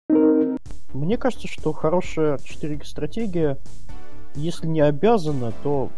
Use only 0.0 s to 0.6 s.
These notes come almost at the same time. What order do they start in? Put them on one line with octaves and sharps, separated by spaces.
D#4 C4 A#4